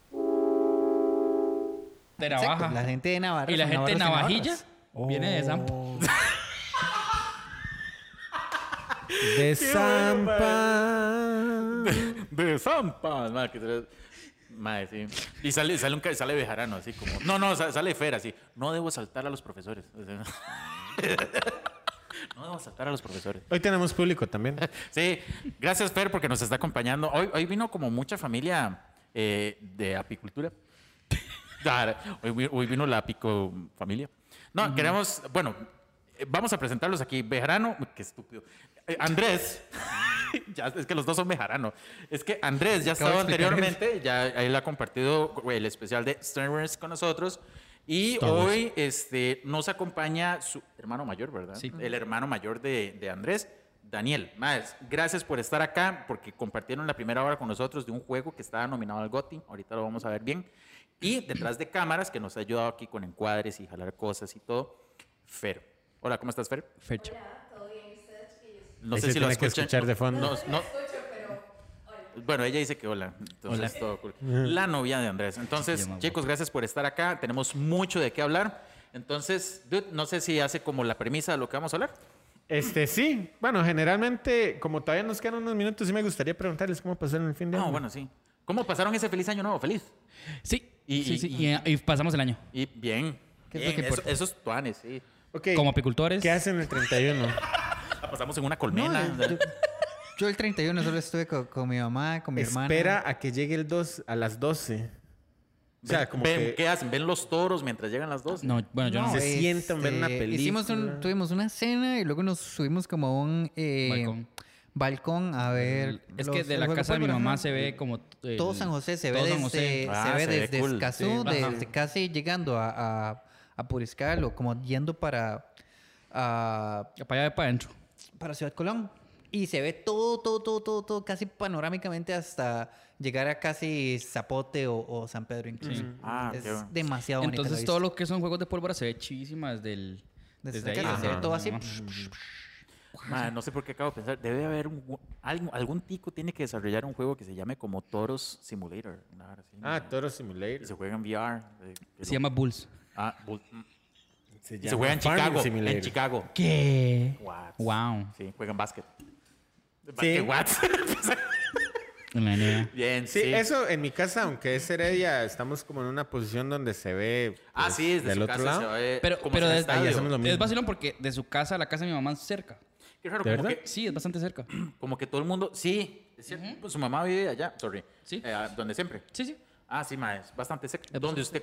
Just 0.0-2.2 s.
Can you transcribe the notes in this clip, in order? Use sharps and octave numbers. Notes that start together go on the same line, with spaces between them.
C#4 E4 G4 G#4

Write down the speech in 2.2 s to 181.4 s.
De exacto. Navaja. La gente de Navarra. Y la gente navajilla navarras. viene de Zampa. De Zampa. De Zampa. Ma, que se- ma, sí. Y sale, sale, un, sale bejarano, así como. No, no, sa- sale Fer, así. No debo saltar a los profesores. No debo saltar a los profesores. Hoy tenemos público también. Sí, gracias Fer porque nos está acompañando. Hoy, hoy vino como mucha familia eh, de apicultura. Claro, hoy, vi- hoy vino la apico familia. No, queremos, bueno, vamos a presentarlos aquí. Bejarano, qué estúpido. Eh, Andrés, ya, es que los dos son Bejarano. Es que Andrés ya explicar anteriormente, ya él ha compartido el especial de Star Wars con nosotros. Y Wars. hoy este, nos acompaña su hermano mayor, ¿verdad? Sí. El hermano mayor de, de Andrés, Daniel. Más, gracias por estar acá, porque compartieron la primera hora con nosotros de un juego que estaba nominado al GOTY. Ahorita lo vamos a ver bien. Y detrás de cámaras, que nos ha ayudado aquí con encuadres y jalar cosas y todo, Fer. Hola, ¿cómo estás, Fer? Fecha. No Ahí sé se si lo tiene que escuchan. escuchar de fondo. No, no. Bueno, ella dice que hola. Entonces, Hola. todo cool. La novia de Andrés. Entonces, chicos, gracias por estar acá. Tenemos mucho de qué hablar. Entonces, dude, no sé si hace como la premisa de lo que vamos a hablar. Este, sí. Bueno, generalmente, como todavía nos quedan unos minutos, sí me gustaría preguntarles cómo pasaron el fin de año. No, bueno, sí. ¿Cómo pasaron ese feliz año nuevo? Feliz. Sí, Y- sí, y- sí. y- Y, y pasamos el año. Y bien. ¿Qué es bien, lo que eso, esos tuanes, sí. Ok. Como apicultores. ¿Qué hacen el 31? La pasamos en una No, colmena. yo, yo el 31 solo estuve con, con mi mamá, con mi hermana. Espera a que llegue el 2 a las 12. O sea, como ven, que ¿Qué hacen? ¿Ven los toros mientras llegan las dos? No, bueno, yo no. Se sientan, ven una Hicimos un, película. tuvimos una cena y luego nos subimos como a un eh, Balcón. balcón a ver. Es los- que de la casa de mi mamá ajá. se ve como... el- Todo San José se ve desde, José. Ah, se ve se ve desde cool, Escazú, sí. desde casi llegando a, a, a Puriscal o como yendo para, a- Para allá de para adentro. para Ciudad Colón. Y se ve todo, todo, todo, todo, todo casi panorámicamente hasta llegar a casi Zapote o, o San Pedro incluso. Ah, es bueno. demasiado bonito. Entonces todo lo que son juegos de pólvora se ve chivísima desde el... Desde, Desde, acá ahí. se ve todo así. No sé por qué acabo de pensar. Debe haber un, algo- algún tico tiene que desarrollar un juego que se llame como Toros Simulator. Ah, Toro Y Simulator. se juega en VR. eh, Se lo- llama Bulls. Ah, bull- mm. Se, se juega en Chicago. Simulator. En Chicago. ¿Qué? What? Wow. Sí, juegan básquet. Sí. Bien, Sí, sí. eso en mi casa, aunque es Heredia, estamos como en una posición donde se ve Ah, pues, sí, desde del su otro casa lado. se ve Pero, como pero si fuera de- estadio. hacemos lo mismo. es vacilón porque de su casa a la casa de mi mamá es cerca. Qué raro, ¿De como verdad? que, Sí, es bastante cerca. como que todo el mundo... Sí, Es cierto, pues su mamá vive allá, sorry. Sí. Eh, donde siempre. Sí, sí. Ah, sí, ma, es bastante cerca. Es Donde bastante- usted